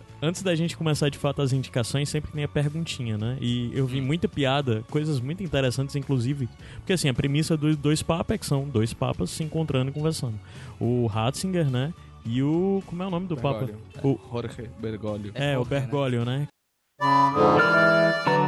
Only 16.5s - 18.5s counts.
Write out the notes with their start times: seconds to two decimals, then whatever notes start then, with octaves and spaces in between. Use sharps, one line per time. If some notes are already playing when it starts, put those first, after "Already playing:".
17.01 C#3 D5 B5
17.33 F2 G#2 D3 D#6
17.57 E3 G#3 A#4 D5 F6
17.72 E5
18.26 D3 F#3 B4 A#5